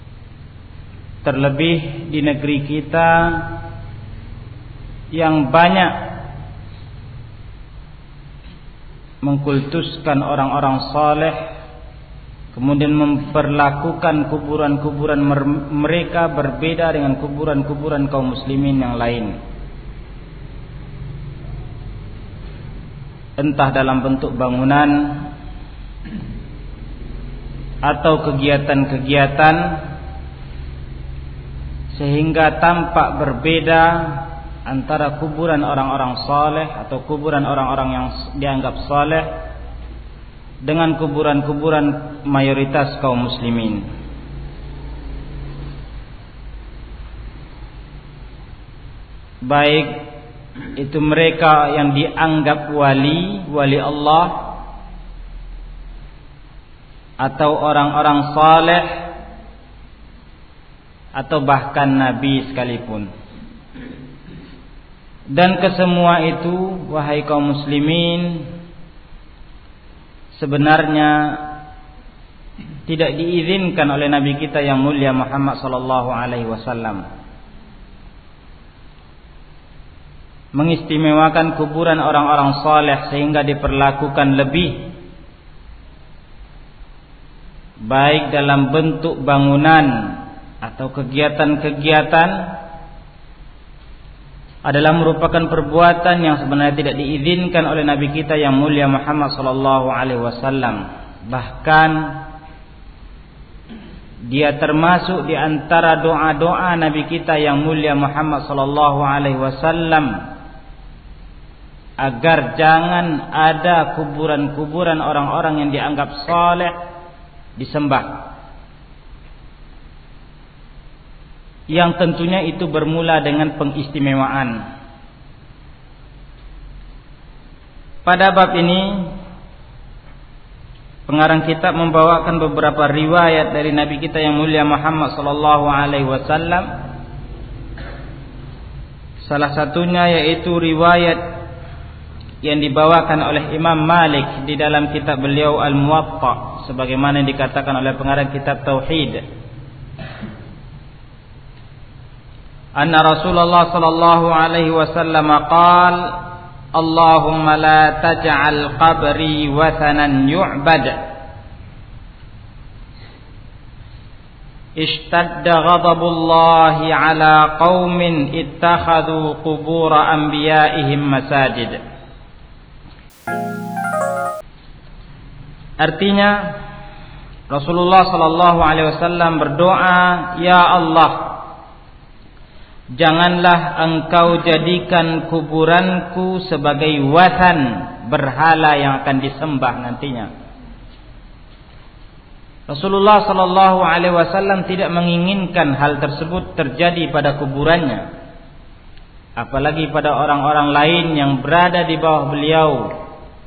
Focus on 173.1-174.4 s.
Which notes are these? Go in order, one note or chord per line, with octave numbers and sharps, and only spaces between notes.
A#2 F3 G#3 F5 G#5
G5
F5
D#5 G5
C#5 F5
F5
D#5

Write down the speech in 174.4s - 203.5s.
Artinya Rasulullah Shallallahu Alaihi Wasallam berdoa, Ya Allah, janganlah engkau jadikan kuburanku sebagai watan berhala yang akan disembah nantinya." Rasulullah sallallahu alaihi wasallam tidak menginginkan hal tersebut terjadi pada kuburannya. Apalagi pada orang-orang lain yang berada di bawah beliau